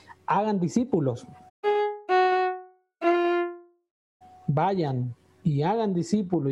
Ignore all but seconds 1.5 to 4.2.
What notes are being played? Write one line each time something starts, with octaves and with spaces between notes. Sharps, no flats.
G#4
F#4
F4